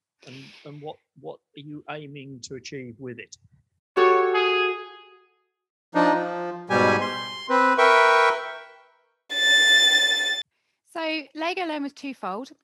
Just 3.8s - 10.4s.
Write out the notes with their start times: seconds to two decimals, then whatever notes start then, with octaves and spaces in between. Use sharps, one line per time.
3.97 F#4 G4 A4 C#5
4.34 G#4
5.95 F3 D4 D#4
6.13 F3
6.70 G#2 B2 G3 G4 G#5
7.01 C6
7.50 C4 B4
7.78 A#4 B4 E5 G5 C#6
9.35 A6